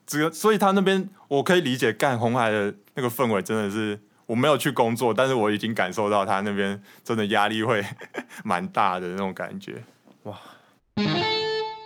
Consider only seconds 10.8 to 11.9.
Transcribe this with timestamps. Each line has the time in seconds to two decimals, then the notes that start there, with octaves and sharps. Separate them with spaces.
10.98 G#3
11.06 D#3
11.13 F4
11.21 A4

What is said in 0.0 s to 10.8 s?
这个，所以他那边我可以理解，干红海的那个氛围真的是，我没有去工作，但是我已经感受到他那边真的压力会蛮大的那种感觉。哇